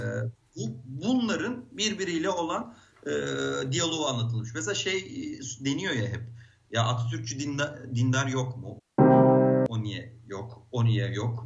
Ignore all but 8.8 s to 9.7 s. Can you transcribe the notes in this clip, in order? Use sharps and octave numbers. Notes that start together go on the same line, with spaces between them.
C3 D#3 G3 C4